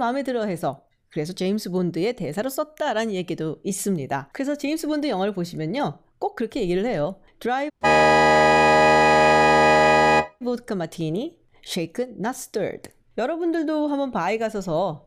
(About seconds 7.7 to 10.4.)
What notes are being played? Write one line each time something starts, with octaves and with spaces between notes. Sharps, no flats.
D#2 D#5 G#5 B5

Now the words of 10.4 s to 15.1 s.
보드카 마티니, shaken, not stirred. 여러분들도 한번 바에 가셔서